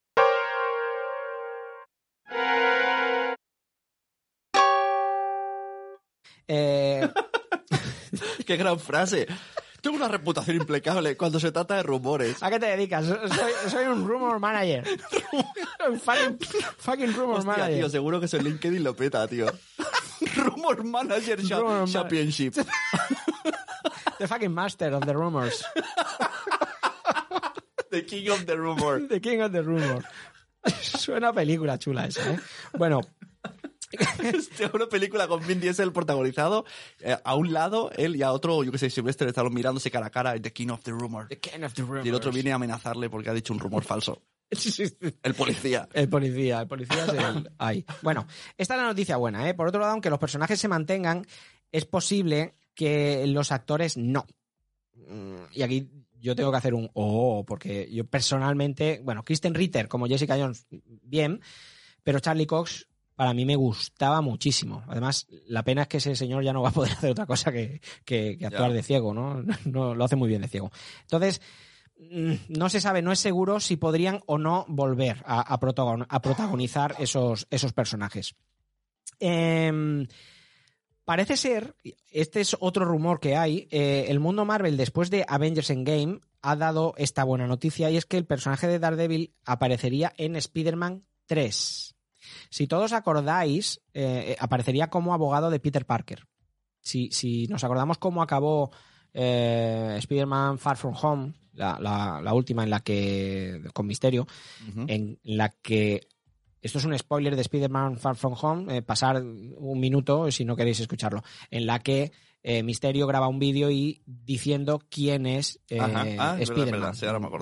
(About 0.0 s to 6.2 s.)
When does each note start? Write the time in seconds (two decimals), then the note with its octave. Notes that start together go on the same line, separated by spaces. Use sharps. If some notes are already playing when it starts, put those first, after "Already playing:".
0.17 A#4 C5 C#5 G5 D6
2.31 C4 A#4 B4 F5 F#5 G#5
4.54 G4 C#5 C#6